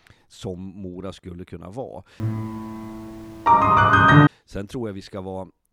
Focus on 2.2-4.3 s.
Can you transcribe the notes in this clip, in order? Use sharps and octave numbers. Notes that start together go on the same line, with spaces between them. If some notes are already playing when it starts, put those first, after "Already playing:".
Already playing: A2
A#5 D6
C6 D#6
D6 F#6
D#6 G6
D3 G6 A#6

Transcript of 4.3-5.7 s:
Sen tror jag vi ska vara